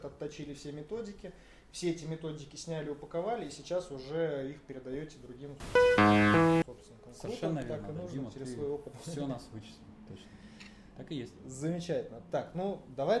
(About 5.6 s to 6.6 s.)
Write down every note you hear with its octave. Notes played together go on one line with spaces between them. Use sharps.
B4
G#2
E3